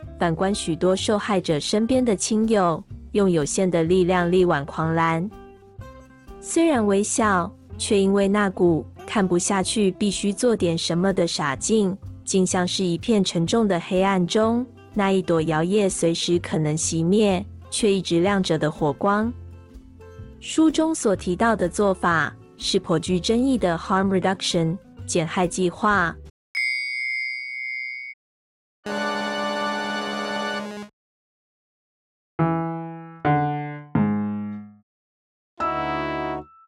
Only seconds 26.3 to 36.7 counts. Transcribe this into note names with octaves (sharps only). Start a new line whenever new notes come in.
C7 C#7
C#2 G#3 D4 D5 F#5 F#6
E3
D3
G#2
D2 D#4 E4 F#4 E6